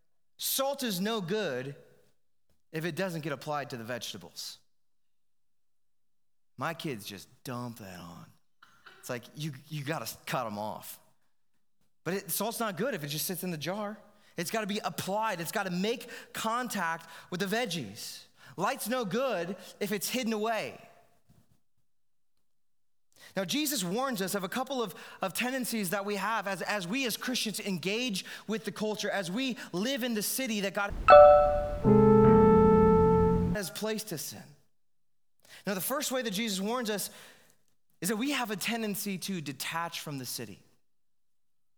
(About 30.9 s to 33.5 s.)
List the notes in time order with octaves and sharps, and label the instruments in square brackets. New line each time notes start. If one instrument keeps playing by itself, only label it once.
[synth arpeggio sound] D5 F#5 E6
[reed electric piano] C3 G#3 G#4 [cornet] A4
[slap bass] F1 F#2 A#3